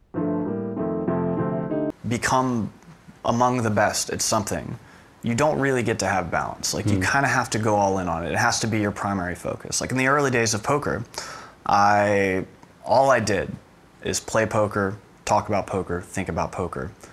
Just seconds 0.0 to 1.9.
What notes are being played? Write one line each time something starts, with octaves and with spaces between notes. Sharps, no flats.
G1 G2 F3 A3
A2 G3 A#3
F2 D#3 A3 C4
F2 C3 F3 A3 C4
D2 C3 F3 A3 C4
D3 A3 D#4 G4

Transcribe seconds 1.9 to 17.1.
become among the best at something, you don't really get to have balance. Like you hmm. kind of have to go all in on it. It has to be your primary focus. Like in the early days of poker, I all I did is play poker, talk about poker, think about poker.